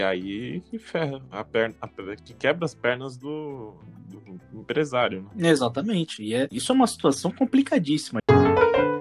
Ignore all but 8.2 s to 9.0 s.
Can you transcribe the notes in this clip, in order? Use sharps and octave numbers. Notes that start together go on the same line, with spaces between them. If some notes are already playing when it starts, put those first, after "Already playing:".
G1 F#2 C#3 G#4
A4
B4
A#4
C5
D3 B4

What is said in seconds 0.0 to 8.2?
E aí que ferra a perna, a, que quebra as pernas do, do empresário. Né? Exatamente. E é, isso é uma situação complicadíssima.